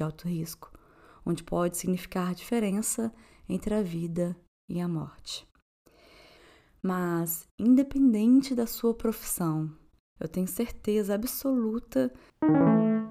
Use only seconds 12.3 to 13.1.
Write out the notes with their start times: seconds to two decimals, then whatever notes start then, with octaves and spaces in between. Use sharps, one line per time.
12.42 D#4
12.48 D#3
12.54 C#4
12.60 E3
12.67 A3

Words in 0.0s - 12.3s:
alto risco, onde pode significar diferença entre a vida e a morte. Mas, independente da sua profissão, eu tenho certeza absoluta